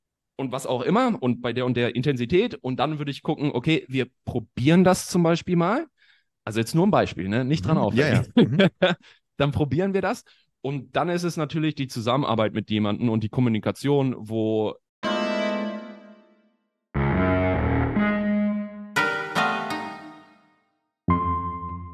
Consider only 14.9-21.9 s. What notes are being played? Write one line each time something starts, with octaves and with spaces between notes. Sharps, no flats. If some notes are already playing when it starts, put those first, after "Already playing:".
G#3 A3 B3 D4 E4 F4 C5 D#5
C#2
F#2
D#1
G#3
G3 D#4 A#4 B4
G3 A3 B3 C4 D#5 F5
D#4
F2 C6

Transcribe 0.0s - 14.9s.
und was auch immer und bei der und der Intensität und dann würde ich gucken, okay, wir probieren das zum Beispiel mal. Also jetzt nur ein Beispiel, ne? Nicht dran mhm. aufhören. Ja, ja. Mhm. dann probieren wir das. Und dann ist es natürlich die Zusammenarbeit mit jemandem und die Kommunikation, wo,